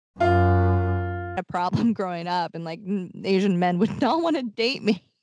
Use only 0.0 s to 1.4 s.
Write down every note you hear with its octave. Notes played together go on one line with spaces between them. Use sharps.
F#2 F4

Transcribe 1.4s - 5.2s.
a problem growing up, and like Asian men would not want to date me